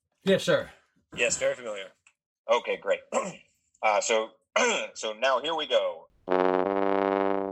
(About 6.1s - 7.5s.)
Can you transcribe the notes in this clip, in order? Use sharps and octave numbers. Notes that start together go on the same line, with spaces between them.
F#2
G2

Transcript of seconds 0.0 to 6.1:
Yes, sir. Yes, very familiar. Okay, great. Uh, so, so now here we go.